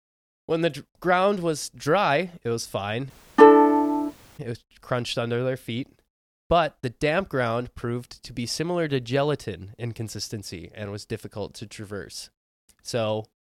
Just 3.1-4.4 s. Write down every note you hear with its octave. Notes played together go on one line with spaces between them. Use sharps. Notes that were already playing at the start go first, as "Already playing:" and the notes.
D4 E4 A4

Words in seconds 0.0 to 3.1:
When the d- ground was dry, it was fine.